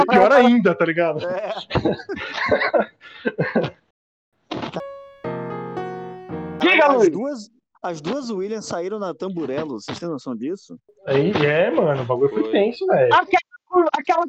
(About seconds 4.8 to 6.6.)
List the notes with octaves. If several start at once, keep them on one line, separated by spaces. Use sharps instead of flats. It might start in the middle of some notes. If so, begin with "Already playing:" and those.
Already playing: C#5
C3 F3 A#3 D#5
G#4
F#4
F2 D#3 A#3